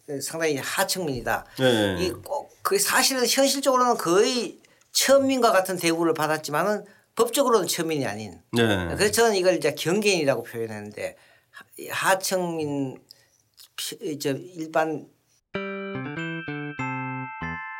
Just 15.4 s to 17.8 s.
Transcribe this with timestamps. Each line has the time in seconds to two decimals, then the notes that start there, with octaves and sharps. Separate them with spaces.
15.54 G3 E6 G6 D7
15.95 C3
16.05 D3
16.17 E3 G6 E7 G7
16.48 D3
16.79 C3 A5 E6 C7 E7
17.41 E2 C6 A6 C7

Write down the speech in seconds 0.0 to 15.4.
상당히 하층민이다. 네. 이꼭그 사실은 현실적으로는 거의 천민과 같은 대우를 받았지만은 법적으로는 천민이 아닌. 네. 그래서 저는 이걸 이제 경계인이라고 표현했는데 하- 하층민 피- 저 일반